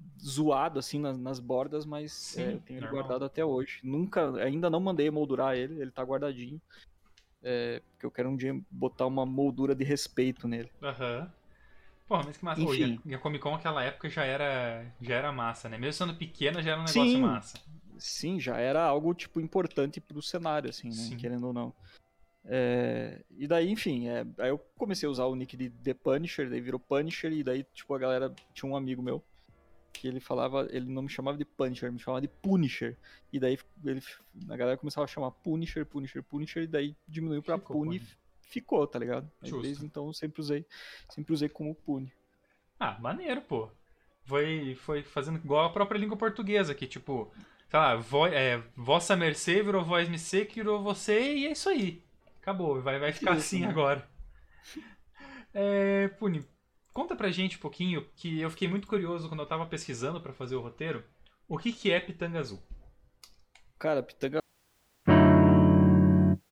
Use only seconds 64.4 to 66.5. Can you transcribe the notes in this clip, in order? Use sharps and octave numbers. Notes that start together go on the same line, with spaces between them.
F#2 D3 F#3 A3 D#4 E4